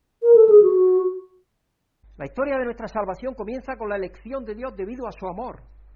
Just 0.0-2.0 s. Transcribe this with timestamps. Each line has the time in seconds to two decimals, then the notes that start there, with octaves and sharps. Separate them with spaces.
0.23 A#4
0.35 A4
0.49 G#4
0.62 F#4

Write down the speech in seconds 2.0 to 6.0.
La historia de nuestra salvación comienza con la elección de Dios debido a su amor.